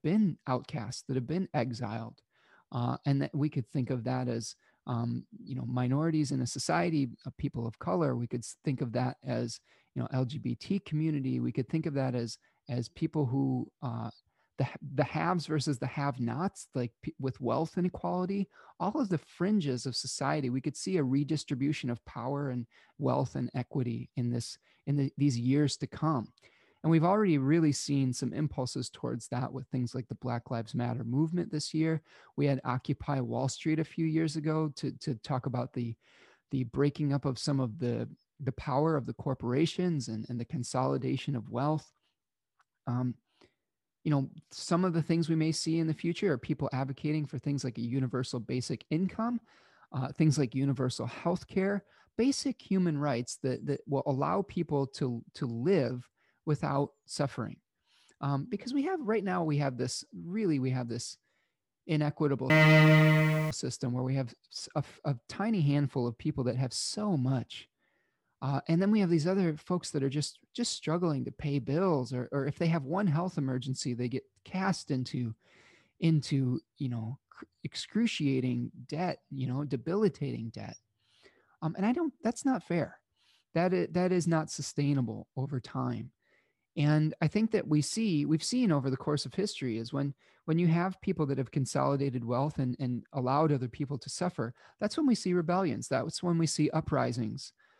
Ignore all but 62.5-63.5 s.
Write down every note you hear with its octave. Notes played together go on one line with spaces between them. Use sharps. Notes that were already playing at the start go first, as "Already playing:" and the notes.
Already playing: D#3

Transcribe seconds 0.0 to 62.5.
been outcast that have been exiled. Uh, and that we could think of that as um, you know minorities in a society of people of color. We could think of that as you know lgbt community. We could think of that as as people who uh, the the haves versus the have-nots like p- with wealth inequality all of the fringes of society we could see a redistribution of power and wealth and equity in this in the, these years to come and we've already really seen some impulses towards that with things like the Black Lives Matter movement this year. We had Occupy Wall Street a few years ago to, to talk about the, the breaking up of some of the, the power of the corporations and, and the consolidation of wealth. Um, you know, some of the things we may see in the future are people advocating for things like a universal basic income, uh, things like universal health care, basic human rights that, that will allow people to, to live without suffering. Um, because we have right now, we have this really, we have this inequitable